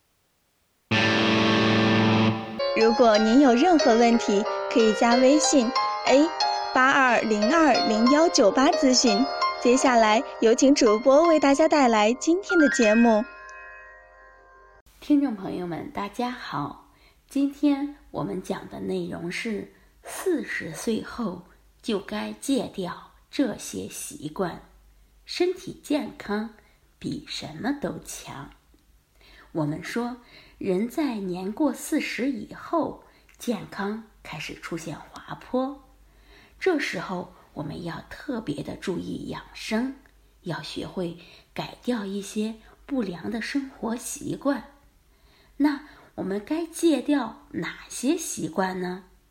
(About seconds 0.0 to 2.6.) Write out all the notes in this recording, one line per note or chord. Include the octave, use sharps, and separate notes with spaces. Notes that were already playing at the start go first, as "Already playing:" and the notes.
A2 G3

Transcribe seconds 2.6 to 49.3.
如果您有任何问题，可以加微信 a 八二零二零幺九八咨询。接下来有请主播为大家带来今天的节目。听众朋友们，大家好，今天我们讲的内容是四十岁后就该戒掉这些习惯，身体健康比什么都强。我们说，人在年过四十以后，健康开始出现滑坡，这时候我们要特别的注意养生，要学会改掉一些不良的生活习惯。那我们该戒掉哪些习惯呢？